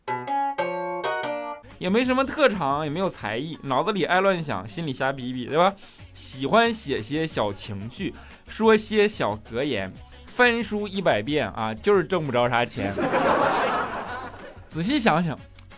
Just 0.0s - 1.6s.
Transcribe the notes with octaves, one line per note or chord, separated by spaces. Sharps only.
B2
C#4
F3 C#5
F#4 A#4 D#5 F#5
A#3 D4